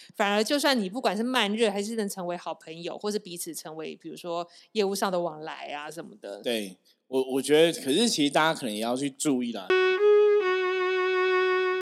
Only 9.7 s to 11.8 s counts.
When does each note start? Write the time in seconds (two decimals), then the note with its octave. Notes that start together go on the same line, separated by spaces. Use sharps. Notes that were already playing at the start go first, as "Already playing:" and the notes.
Already playing: F#4
10.00 G#4
10.42 F#4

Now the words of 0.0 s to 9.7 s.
反而就算你不管是慢热，还是能成为好朋友，或是彼此成为比如说业务上的往来啊什么的，对。我我觉得，可是其实大家可能也要去注意啦。